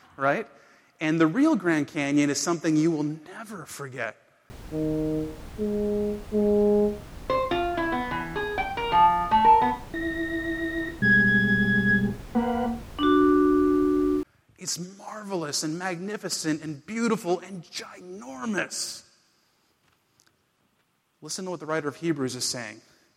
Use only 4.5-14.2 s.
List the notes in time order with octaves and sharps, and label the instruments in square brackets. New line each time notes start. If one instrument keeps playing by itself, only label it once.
[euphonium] D#3
G#3
G#3
[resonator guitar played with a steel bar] C5
F4
E4
B3
E3
G#4
G5
A#4
F3
A3
A#4
B3
[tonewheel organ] E4 A#6
[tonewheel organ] B2 G3 G#3 [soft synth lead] G#6
[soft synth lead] A#3 [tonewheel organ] B4 F#5
[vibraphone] D4 F#4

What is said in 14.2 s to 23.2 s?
It's marvelous and magnificent and beautiful and ginormous. Listen to what the writer of Hebrews is saying.